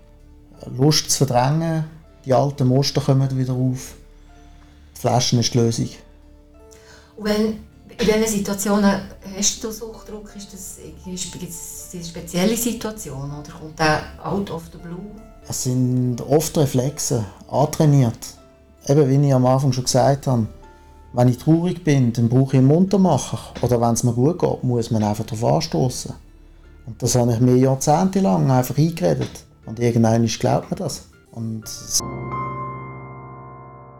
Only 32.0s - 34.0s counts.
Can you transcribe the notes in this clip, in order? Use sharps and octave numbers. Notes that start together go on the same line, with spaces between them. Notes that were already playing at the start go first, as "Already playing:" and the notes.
Already playing: C2 A#2 F#3 C6
C6